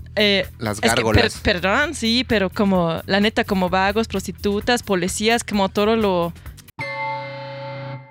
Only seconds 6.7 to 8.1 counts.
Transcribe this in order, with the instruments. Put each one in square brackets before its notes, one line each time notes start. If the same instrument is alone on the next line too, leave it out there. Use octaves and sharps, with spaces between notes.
[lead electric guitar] C3 C#5 [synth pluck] A5 C7